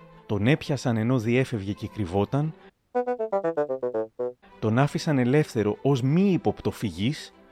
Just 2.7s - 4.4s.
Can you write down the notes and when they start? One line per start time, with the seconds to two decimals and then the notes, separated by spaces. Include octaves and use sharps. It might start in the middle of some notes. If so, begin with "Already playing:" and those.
2.95 B3
3.07 B3
3.19 A3
3.32 G3
3.44 E3
3.57 D3
3.69 C3
3.82 B2
3.94 A2
4.19 B2